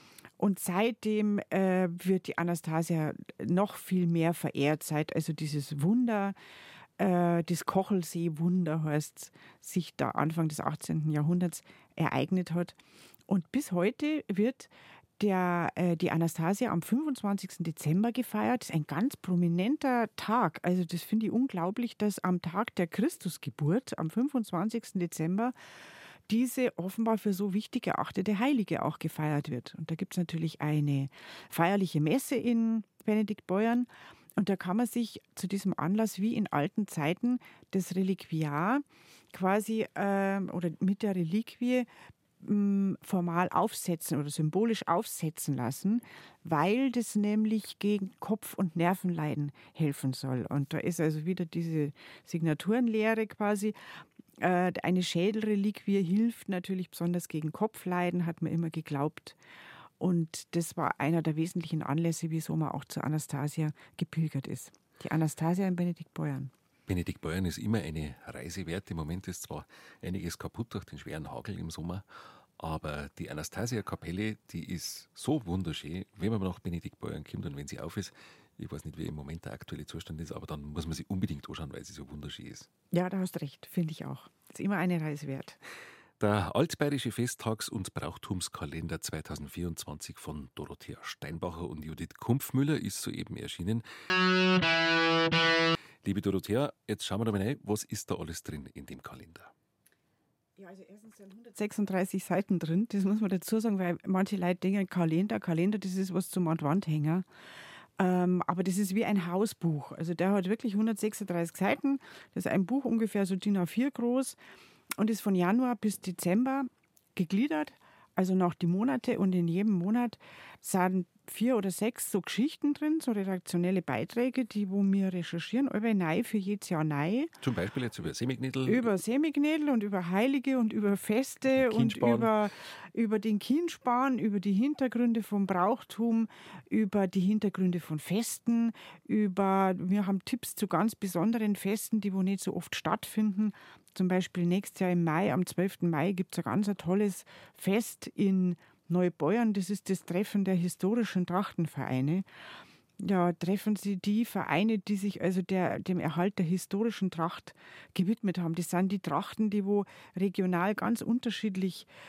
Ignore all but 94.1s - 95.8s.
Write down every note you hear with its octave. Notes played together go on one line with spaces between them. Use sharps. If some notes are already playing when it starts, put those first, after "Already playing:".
Already playing: F#3
E3
E3